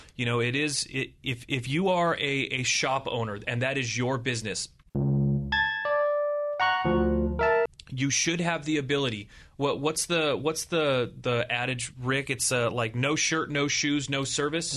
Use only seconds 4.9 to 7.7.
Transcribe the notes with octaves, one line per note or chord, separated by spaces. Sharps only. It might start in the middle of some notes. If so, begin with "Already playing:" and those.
C#2
A5 G#6 A6
D5
F#5 A#5 C#6 F#6
D2 F3
A#4 E5 A5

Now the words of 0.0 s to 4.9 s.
You know, it is it, if if you are a, a shop owner and that is your business,